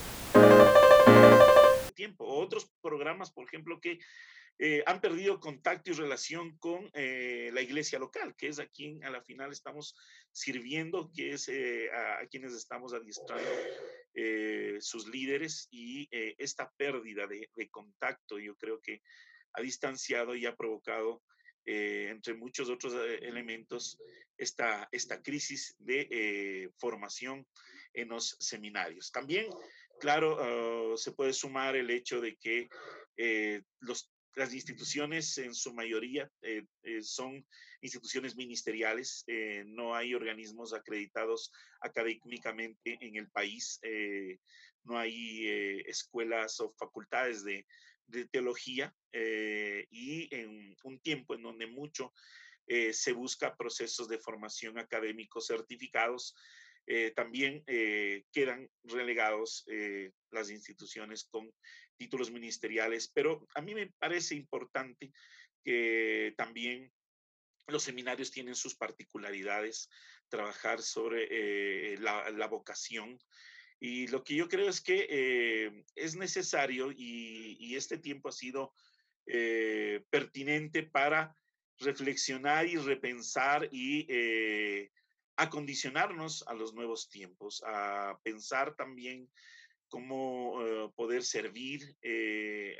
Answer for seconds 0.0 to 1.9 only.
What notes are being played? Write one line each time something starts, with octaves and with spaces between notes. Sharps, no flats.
A#2 G#3 D#4 C5
D5
C5
D5
C5
D5
C5
D5
C5
A#2 G#3 D4 D5
C5
D5
C5
D5
C5
D5
C5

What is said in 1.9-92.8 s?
tiempo. Otros programas, por ejemplo, que eh, han perdido contacto y relación con eh, la iglesia local, que es a quien a la final estamos sirviendo, que es eh, a, quienes estamos adiestrando sus líderes y esta pérdida de, de, contacto yo creo que ha distanciado y ha provocado entre muchos otros elementos, esta, esta crisis de formación en los seminarios. También, claro, ah, se puede sumar el hecho de que las instituciones en su mayoría eh, eh, son instituciones ministeriales, eh, no hay organismos acreditados académicamente en el país, no hay escuelas o facultades de, de teología y en un tiempo en donde mucho se busca procesos de formación académicos certificados, eh, también eh, quedan relegados eh, las instituciones con títulos ministeriales, pero a mí me parece importante que también los seminarios tienen sus particularidades, trabajar sobre la, vocación. Y lo que yo creo es que es necesario y, este tiempo ha sido pertinente para reflexionar y repensar y acondicionarnos a los nuevos tiempos, a pensar también cómo eh, poder servir eh,